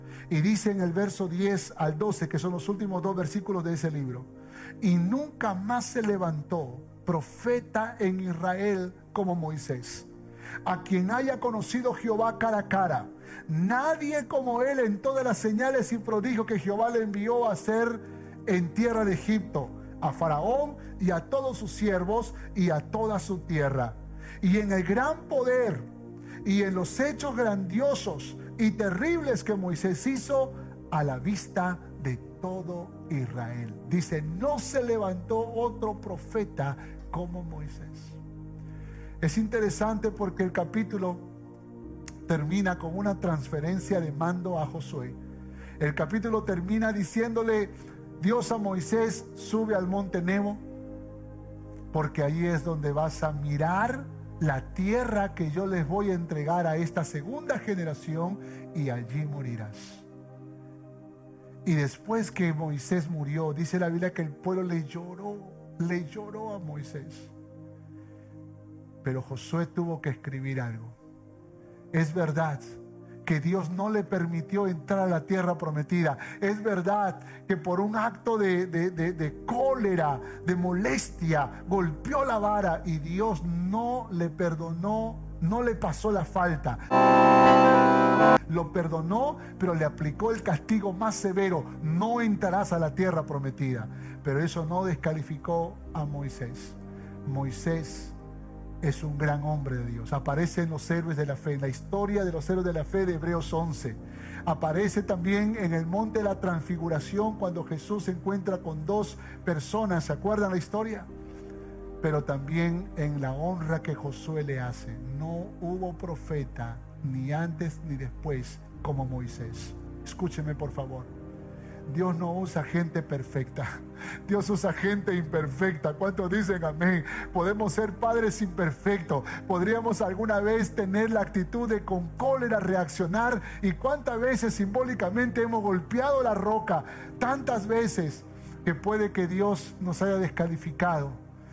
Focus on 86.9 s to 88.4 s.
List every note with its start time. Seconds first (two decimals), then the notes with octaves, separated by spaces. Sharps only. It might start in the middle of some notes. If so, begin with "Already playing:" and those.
Already playing: B2 G3 C4 E4 A5
87.45 B5
87.55 A5
87.64 C5
87.73 B4
88.18 D3 A3 C4 E4